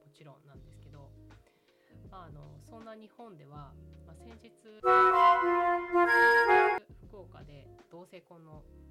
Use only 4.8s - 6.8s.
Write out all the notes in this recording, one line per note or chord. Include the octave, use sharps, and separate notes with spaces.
F#4 B4 E6
F5 B5 C6
F4
F4
A#4 G#6
F#4 G#4 F5